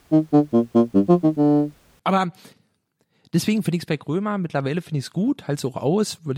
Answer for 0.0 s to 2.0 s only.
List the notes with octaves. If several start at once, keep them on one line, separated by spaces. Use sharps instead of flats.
D#3
D3
A#2
A#2
G2
F3
D#3
D3